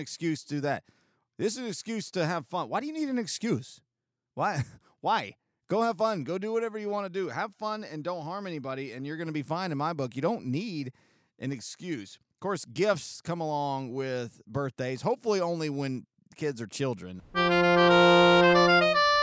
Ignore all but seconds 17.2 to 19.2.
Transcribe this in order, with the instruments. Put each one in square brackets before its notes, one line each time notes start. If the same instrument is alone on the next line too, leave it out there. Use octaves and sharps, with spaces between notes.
[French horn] F3 [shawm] G4
[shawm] F4
F4
G4
A#4
C5
D5
F5
D#5
D5